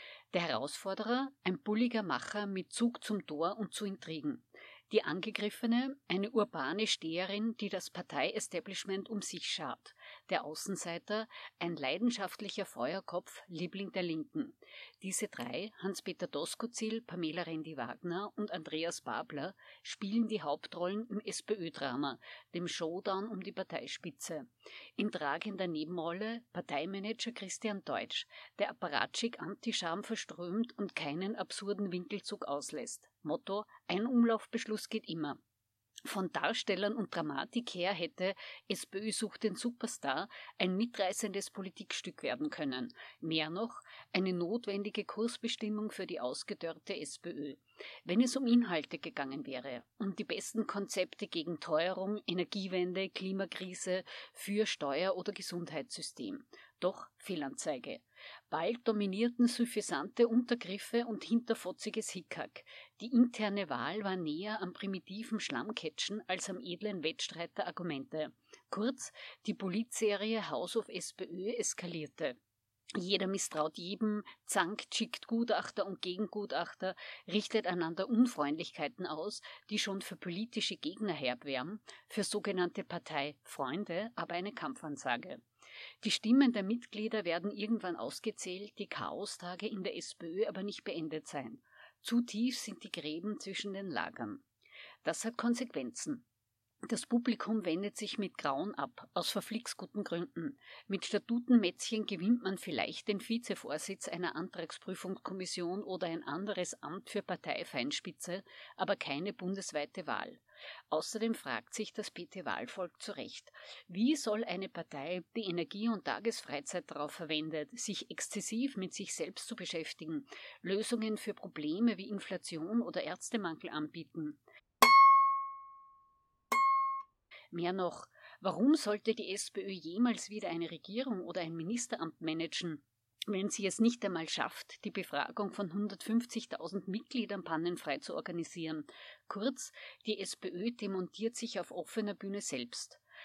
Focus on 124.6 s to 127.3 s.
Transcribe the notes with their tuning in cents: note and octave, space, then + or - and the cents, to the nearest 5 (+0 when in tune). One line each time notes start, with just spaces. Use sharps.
C#6 -30
C#6 -45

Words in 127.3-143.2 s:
Mehr noch, Warum sollte die SPÖ jemals wieder eine Regierung oder ein Ministeramt managen, wenn sie es nicht einmal schafft, die Befragung von 150.000 Mitgliedern pannenfrei zu organisieren? Kurz, die SPÖ demontiert sich auf offener Bühne selbst.